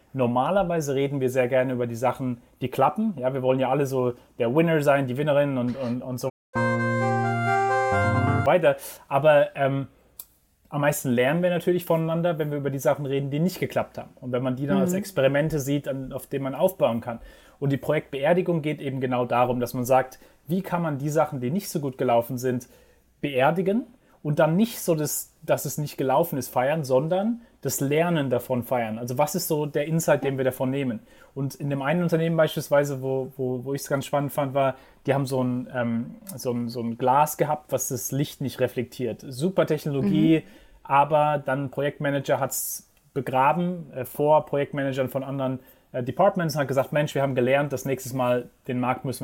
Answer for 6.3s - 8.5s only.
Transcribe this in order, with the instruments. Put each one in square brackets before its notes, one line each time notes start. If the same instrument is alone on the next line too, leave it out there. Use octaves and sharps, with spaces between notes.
[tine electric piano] A#2 [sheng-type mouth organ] C5
[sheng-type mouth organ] C5
G4
F5
G4
C5
[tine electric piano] G2 [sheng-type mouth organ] F5
[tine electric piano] A#2
[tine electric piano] C3 [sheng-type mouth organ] F5
[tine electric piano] D3